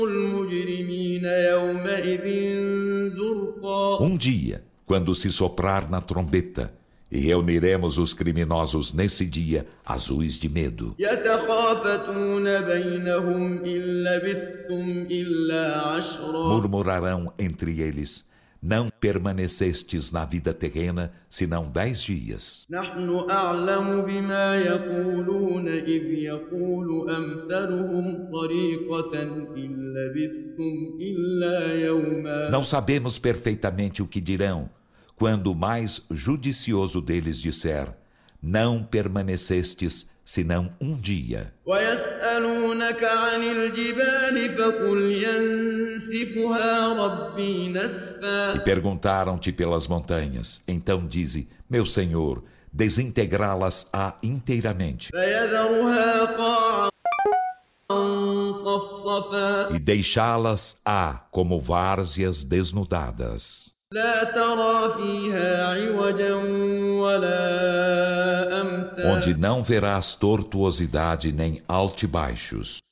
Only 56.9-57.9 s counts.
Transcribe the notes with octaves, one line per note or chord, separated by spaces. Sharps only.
F5
D6
G5
G#4
F#5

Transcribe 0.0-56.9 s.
Um dia, quando se soprar na trombeta, e reuniremos os criminosos nesse dia azuis de medo. Murmurarão entre eles: Não permanecestes na vida terrena senão dez dias. Não sabemos perfeitamente o que dirão quando o mais judicioso deles disser: Não permanecestes senão um dia. E perguntaram-te pelas montanhas. Então dize: Meu Senhor, desintegrá-las-á inteiramente